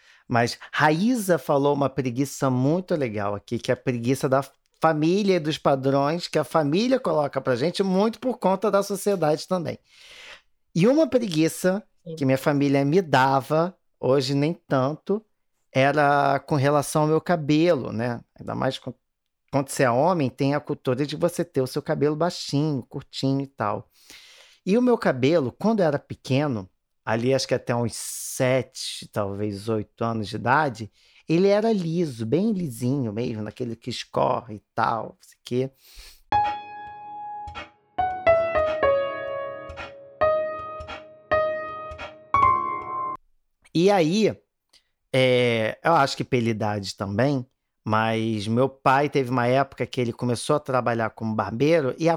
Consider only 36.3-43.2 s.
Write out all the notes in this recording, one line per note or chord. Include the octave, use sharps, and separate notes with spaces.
G#5
F#5
E5
D#5
C#5
D#5
D#5
C#6
C6